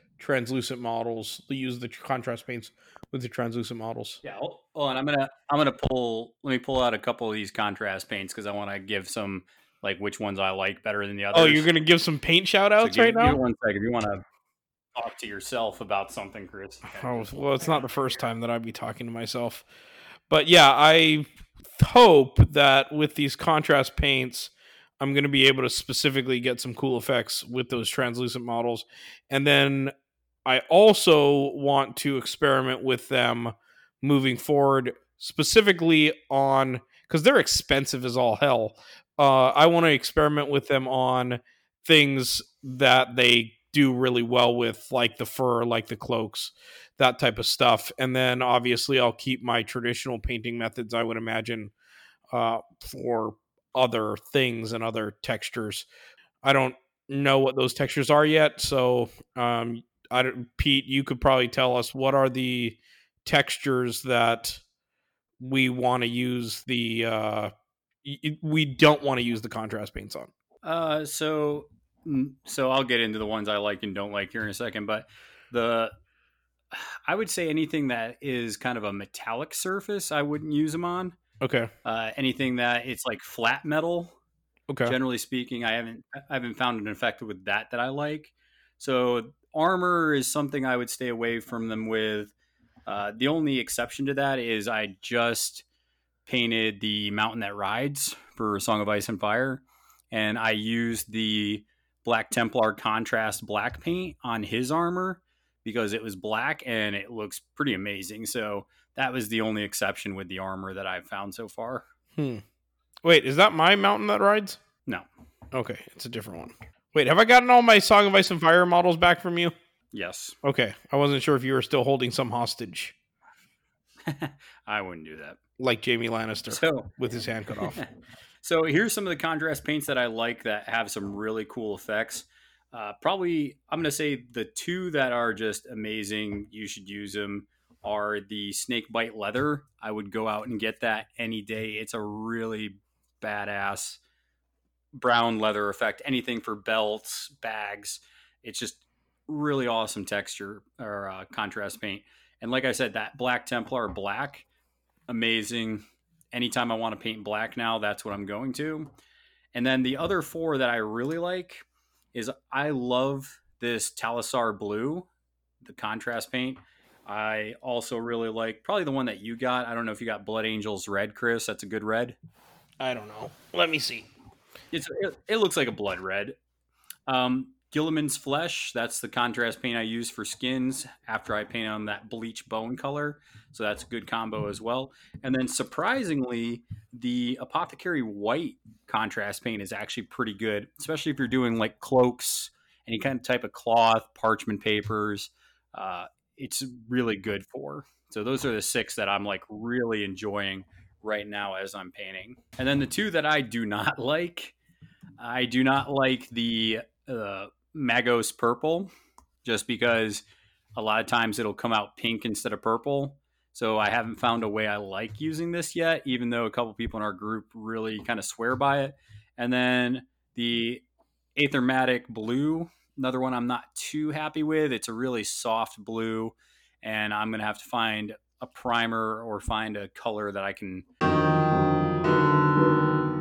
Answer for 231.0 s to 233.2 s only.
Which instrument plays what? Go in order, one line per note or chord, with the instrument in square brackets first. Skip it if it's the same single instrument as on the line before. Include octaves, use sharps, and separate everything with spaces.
[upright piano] F2 D3 F#3 [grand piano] D#3
[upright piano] F2 D3 F#3
[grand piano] D3 [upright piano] D#3 F#3 B3
[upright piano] D#3 F#3 B3